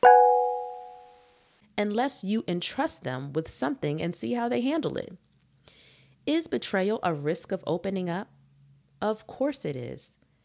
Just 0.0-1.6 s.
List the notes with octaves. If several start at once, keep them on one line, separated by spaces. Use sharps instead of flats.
B4 F#5 G#5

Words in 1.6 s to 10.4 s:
unless you entrust them with something and see how they handle it. Is betrayal a risk of opening up? Of course it is.